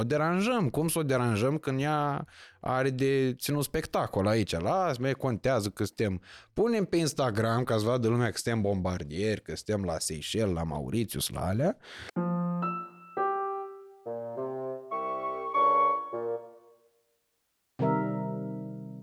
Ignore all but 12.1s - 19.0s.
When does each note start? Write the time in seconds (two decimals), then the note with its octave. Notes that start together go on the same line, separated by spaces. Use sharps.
12.16 F3
12.62 E6
13.17 G4
14.06 A#2
14.37 C3
14.92 C2 G4 E5 C#6
15.55 C#2 D4 A#4 C#5 C#6
16.13 A#2
17.79 C3 D#3 G3 A#4 E5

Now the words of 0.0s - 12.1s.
o deranjăm. Cum să o deranjăm când ea are de ținut spectacol aici? Las, mai contează că suntem... Punem pe Instagram ca să vadă lumea că suntem bombardieri, că suntem la Seychelles, la Mauritius, la alea